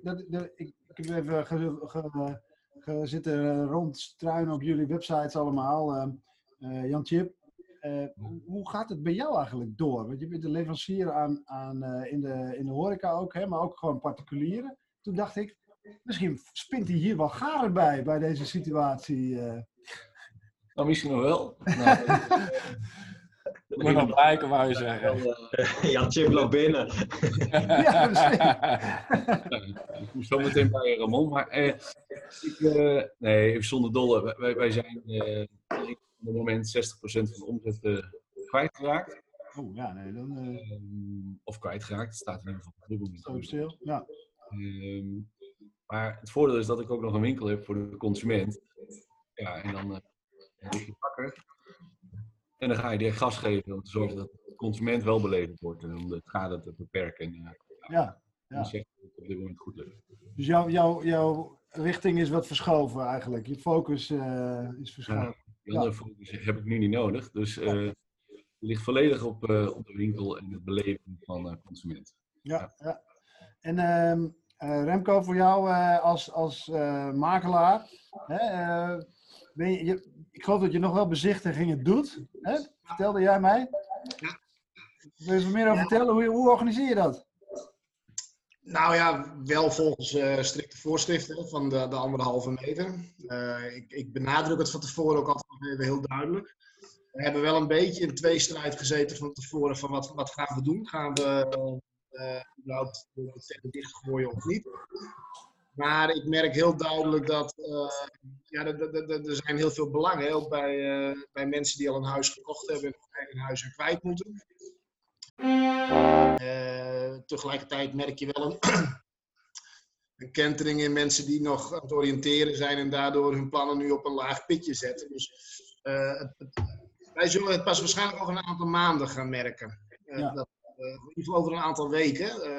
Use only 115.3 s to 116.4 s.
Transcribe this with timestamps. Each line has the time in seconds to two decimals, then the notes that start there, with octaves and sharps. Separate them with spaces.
115.42 C4
115.91 D#2